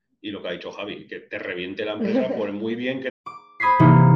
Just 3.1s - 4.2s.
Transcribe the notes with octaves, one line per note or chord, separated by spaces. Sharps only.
D6
C5 B5 D#6 G#6 B6 C7
C3 E3 F3 A#3 D#4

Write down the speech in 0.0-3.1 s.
y lo que ha dicho Javi, que te reviente la empresa, por muy bien que,